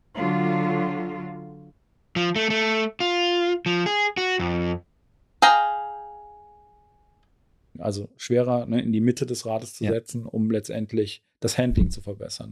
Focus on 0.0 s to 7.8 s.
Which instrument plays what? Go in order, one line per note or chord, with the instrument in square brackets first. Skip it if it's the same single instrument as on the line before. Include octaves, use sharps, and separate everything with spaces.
[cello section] D3 F#3 F4
[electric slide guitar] F3
A3
A3
F4
F3
G#4
F#4
F2
[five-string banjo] G#4 F5 G5 A#5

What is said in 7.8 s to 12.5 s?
Mhm. Also schwerer ne, in die Mitte des Rades zu ja. setzen, um letztendlich das Handling zu verbessern.